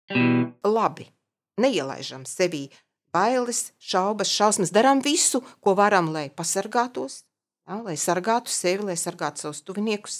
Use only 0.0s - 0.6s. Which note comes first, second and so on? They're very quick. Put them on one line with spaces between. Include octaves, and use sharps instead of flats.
G3 B2 E3